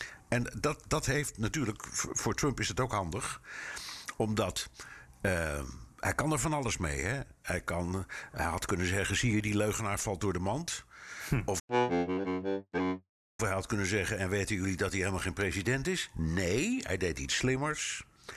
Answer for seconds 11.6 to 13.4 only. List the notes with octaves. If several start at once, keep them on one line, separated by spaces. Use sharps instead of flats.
B2
F2
F#2
G2
F#2
G2
F2
F#2